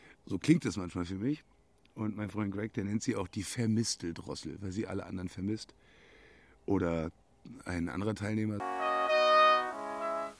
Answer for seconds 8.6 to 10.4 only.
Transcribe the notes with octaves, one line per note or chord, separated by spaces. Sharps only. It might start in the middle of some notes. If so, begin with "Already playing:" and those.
Already playing: A#3 C#4 F#4
D#5
B3 D#4 F#4 D#5
G#3 C#4 E4
E5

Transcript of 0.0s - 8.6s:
So klingt es manchmal für mich. Und mein Freund Greg, der nennt sie auch die Vermisteldrossel, weil sie alle anderen vermisst. Oder ein anderer Teilnehmer